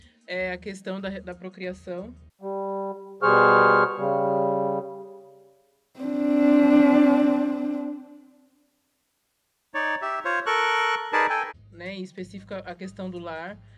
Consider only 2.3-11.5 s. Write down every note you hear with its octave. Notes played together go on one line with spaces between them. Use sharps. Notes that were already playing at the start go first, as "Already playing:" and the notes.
G3
B2 G3 G#4 C5 C#6 F6
C#3 G3
C4 D4
D#4 C#5 D5
G4 E5
F4 C5 C#5
A4 A#4 C#6 F#6
D#4 G#4 A#4 B4 D5 A5
A4 G5 G#5